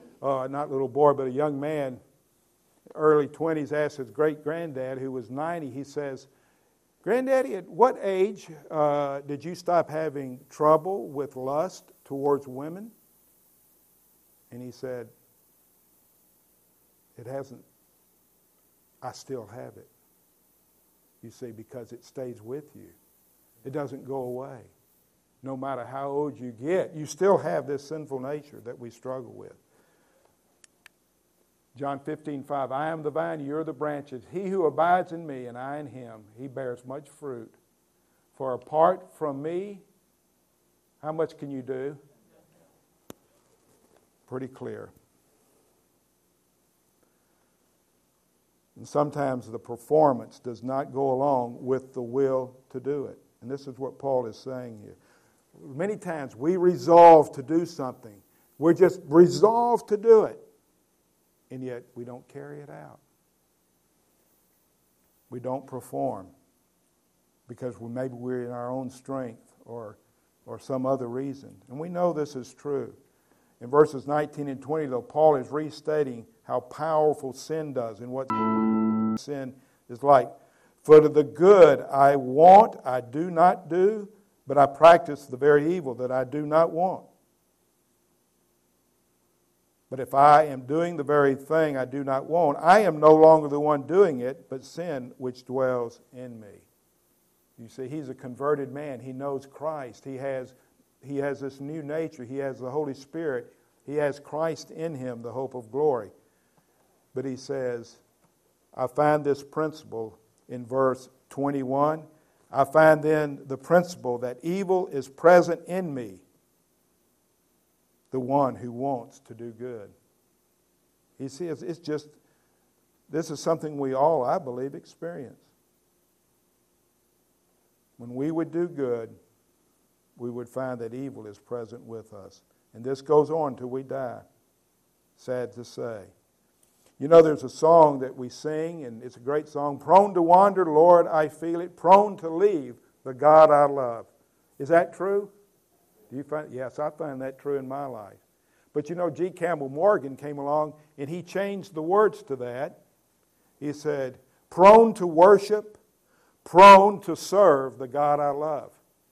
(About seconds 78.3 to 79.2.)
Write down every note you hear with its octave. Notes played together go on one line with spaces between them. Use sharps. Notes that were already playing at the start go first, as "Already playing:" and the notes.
Already playing: A2 B5 E6
A3
A2
A3
A2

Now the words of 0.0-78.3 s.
uh, not little boy, but a young man, early 20s, asked his great granddad, who was 90, he says, Granddaddy, at what age uh, did you stop having trouble with lust towards women? And he said, It hasn't, I still have it. You see, because it stays with you, it doesn't go away. No matter how old you get, you still have this sinful nature that we struggle with. John 15, 5, I am the vine, you're the branches. He who abides in me and I in him, he bears much fruit. For apart from me, how much can you do? Pretty clear. And sometimes the performance does not go along with the will to do it. And this is what Paul is saying here. Many times we resolve to do something, we're just resolved to do it and yet we don't carry it out. We don't perform because maybe we're in our own strength or, or some other reason. And we know this is true. In verses 19 and 20, though, Paul is restating how powerful sin does and what